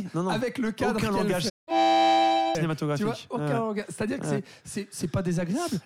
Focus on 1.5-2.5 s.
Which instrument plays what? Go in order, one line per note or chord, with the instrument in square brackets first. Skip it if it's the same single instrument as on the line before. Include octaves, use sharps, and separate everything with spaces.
[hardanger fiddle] E4 G5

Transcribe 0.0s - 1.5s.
oui, non, non. avec le cadre Aucun langage fait.